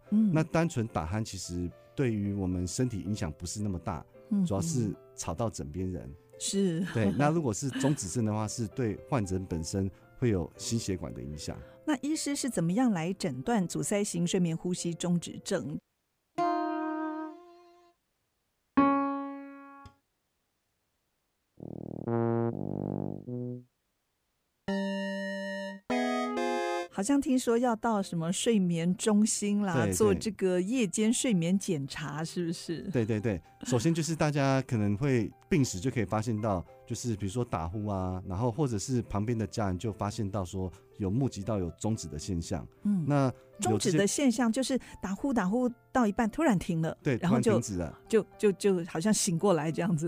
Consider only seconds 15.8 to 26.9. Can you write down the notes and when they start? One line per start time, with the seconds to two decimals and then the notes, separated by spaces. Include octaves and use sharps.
16.38 D#4 F4
18.77 C#4
21.58 D#1
22.07 A#2
22.52 G1
23.27 B2
24.68 G3 D5 A#5
25.90 B3 G#4 D#5 E5 F#5
26.37 F4 C5 F5